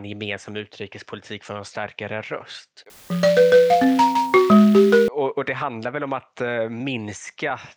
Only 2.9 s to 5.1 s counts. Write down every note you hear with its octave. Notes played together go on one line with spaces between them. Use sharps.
F3
D5
B4
B4
F5
C4
A#5
A#5
F#4
G#3
G4
A#4